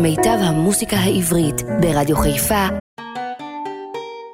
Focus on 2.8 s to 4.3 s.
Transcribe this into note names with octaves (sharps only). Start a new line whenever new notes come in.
A#3
B3
D4
G4
A#4